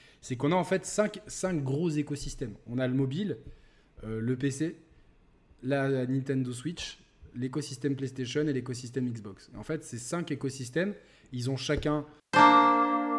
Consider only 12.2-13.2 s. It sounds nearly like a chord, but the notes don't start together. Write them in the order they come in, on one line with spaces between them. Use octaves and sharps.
C5 D4 A#3